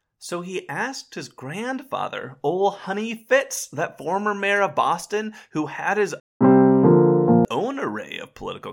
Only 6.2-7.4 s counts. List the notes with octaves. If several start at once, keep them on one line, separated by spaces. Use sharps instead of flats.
C3 G3 C4
D3 F3 A#3 F4 A#4
A#2 F3 A#3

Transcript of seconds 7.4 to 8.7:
own array of political